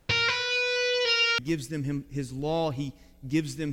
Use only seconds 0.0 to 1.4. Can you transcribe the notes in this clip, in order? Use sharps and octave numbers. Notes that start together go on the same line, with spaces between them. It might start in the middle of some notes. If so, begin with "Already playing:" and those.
A#4
B4
A#4